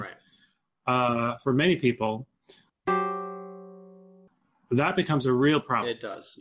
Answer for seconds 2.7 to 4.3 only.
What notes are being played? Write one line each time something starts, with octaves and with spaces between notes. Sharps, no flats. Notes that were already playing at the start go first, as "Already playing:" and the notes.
F#3 G4 C5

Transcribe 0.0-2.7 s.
Right. Uh, for many people,